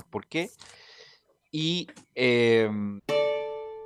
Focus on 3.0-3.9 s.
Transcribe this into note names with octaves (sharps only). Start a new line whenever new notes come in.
A4 D5